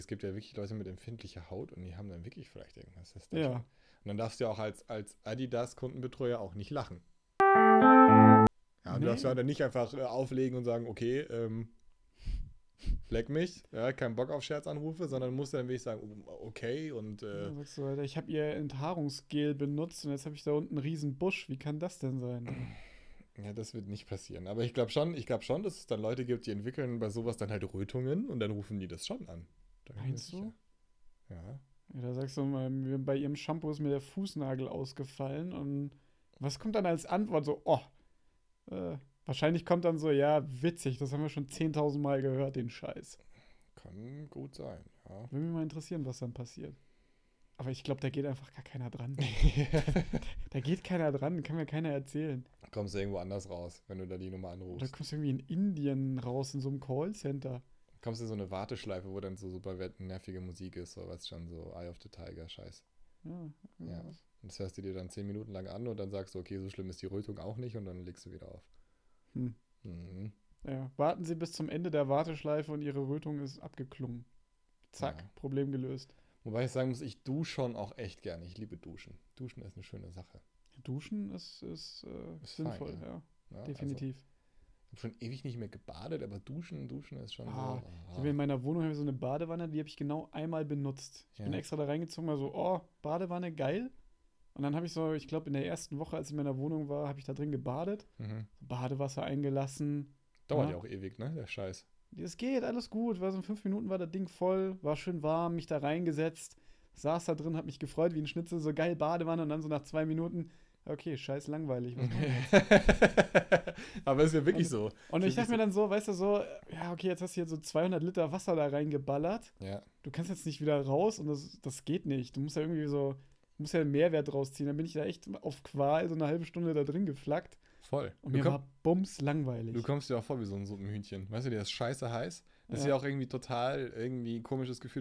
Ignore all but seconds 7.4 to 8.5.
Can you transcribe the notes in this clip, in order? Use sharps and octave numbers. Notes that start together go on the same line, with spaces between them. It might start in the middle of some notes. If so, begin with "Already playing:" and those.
Already playing: G4
A3
C4 A4
A2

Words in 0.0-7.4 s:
Es gibt ja wirklich Leute mit empfindlicher Haut und die haben dann wirklich vielleicht irgendwas. Das ist dann Ja. schon- Und dann darfst du ja auch als, als Adidas-Kundenbetreuer auch nicht lachen.